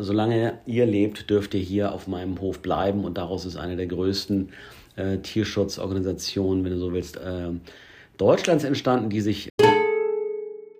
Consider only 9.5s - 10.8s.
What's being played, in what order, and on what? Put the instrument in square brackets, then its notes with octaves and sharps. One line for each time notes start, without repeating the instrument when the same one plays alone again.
[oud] G#4 A4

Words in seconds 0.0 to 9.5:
solange ihr lebt, dürft ihr hier auf meinem Hof bleiben. Und daraus ist eine der größten äh, Tierschutzorganisationen, wenn du so willst, äh, Deutschlands entstanden, die sich